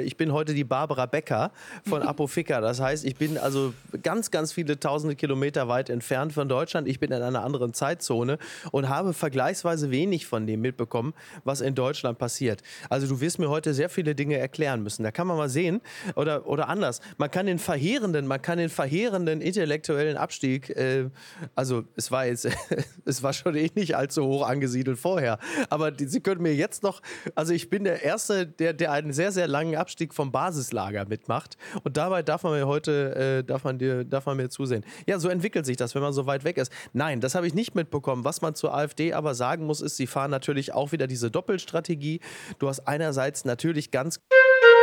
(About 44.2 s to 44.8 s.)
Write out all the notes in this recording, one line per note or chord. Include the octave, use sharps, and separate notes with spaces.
C5
A#4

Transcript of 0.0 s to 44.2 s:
Ich bin heute die Barbara Becker von Apofika. Das heißt, ich bin also ganz, ganz viele tausende Kilometer weit entfernt von Deutschland. Ich bin in einer anderen Zeitzone und habe vergleichsweise wenig von dem mitbekommen, was in Deutschland passiert. Also du wirst mir heute sehr viele Dinge erklären erklären müssen. Da kann man mal sehen, oder, oder anders, man kann den verheerenden, man kann den verheerenden intellektuellen Abstieg, äh, also es war jetzt, es war schon eh nicht allzu hoch angesiedelt vorher, aber die, Sie können mir jetzt noch, also ich bin der Erste, der, der einen sehr, sehr langen Abstieg vom Basislager mitmacht und dabei darf man mir heute, äh, darf, man dir, darf man mir zusehen. Ja, so entwickelt sich das, wenn man so weit weg ist. Nein, das habe ich nicht mitbekommen. Was man zur AfD aber sagen muss, ist, sie fahren natürlich auch wieder diese Doppelstrategie. Du hast einerseits natürlich ganz